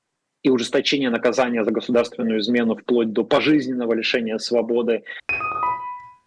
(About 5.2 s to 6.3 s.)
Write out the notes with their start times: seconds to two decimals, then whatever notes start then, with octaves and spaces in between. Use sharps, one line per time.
5.29 D#7
5.40 D#6
5.52 D#6
5.63 B5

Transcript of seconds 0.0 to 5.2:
и ужесточение наказания за государственную измену вплоть до пожизненного лишения свободы